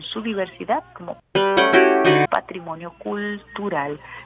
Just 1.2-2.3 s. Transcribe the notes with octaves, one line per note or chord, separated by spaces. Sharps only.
G3 B4
A3 C#4 F#5 G5
C#4 E4 F#4 G4
D3 D#4 F#4 B4